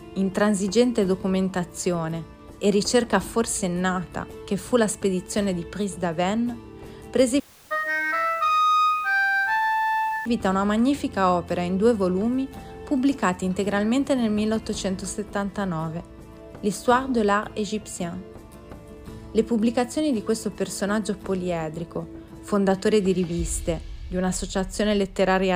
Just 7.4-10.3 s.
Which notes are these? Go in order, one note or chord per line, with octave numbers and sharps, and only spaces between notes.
D#5
D#4
E5
D#6
G5
A5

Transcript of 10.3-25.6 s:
vita una magnifica opera in due volumi pubblicati integralmente nel 1879 L'histoire de l'art égyptien. Le pubblicazioni di questo personaggio poliedrico, fondatore di riviste, di un'associazione letteraria